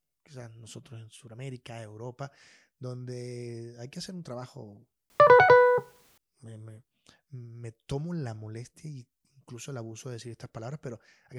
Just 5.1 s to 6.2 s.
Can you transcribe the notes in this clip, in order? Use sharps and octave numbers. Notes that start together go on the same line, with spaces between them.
D5
B4
F#5
B4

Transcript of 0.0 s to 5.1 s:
quizás nosotros en Sudamérica, Europa, donde hay que hacer un trabajo